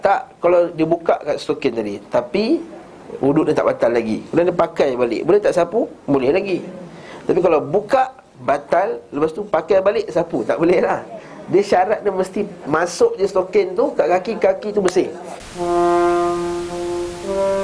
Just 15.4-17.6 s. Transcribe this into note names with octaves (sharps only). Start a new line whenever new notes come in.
F3
F3
G3